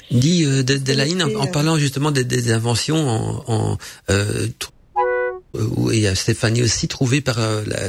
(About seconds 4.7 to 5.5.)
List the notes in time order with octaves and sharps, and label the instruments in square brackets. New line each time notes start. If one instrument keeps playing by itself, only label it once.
[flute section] F#4 B4 G#5 B5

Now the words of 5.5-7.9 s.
où il y a Stéphanie aussi trouvé par euh,